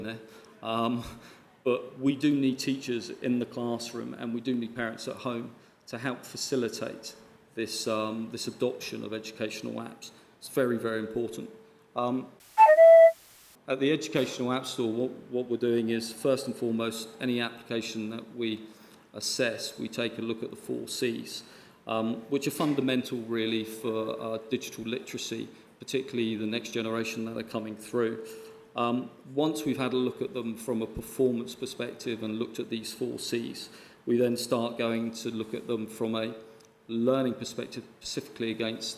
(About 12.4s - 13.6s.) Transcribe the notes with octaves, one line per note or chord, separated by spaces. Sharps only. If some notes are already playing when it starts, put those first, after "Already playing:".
A5
D#5
E5